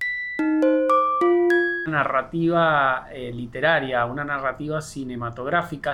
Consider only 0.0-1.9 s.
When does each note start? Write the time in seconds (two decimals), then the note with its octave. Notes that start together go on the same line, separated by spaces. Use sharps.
0.01 B6
0.39 D#4
0.62 C5
0.90 D6
1.21 F4
1.50 G#6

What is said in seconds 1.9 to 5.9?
narrativa eh, literaria, una narrativa cinematográfica,